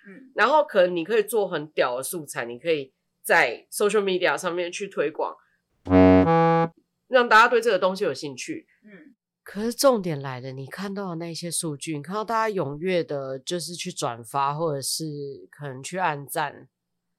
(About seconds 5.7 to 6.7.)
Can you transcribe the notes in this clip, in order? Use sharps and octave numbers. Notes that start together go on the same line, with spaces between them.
F#2
E3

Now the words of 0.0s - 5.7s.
嗯，然后可能你可以做很屌的素材，你可以。在 social media 上面去推广，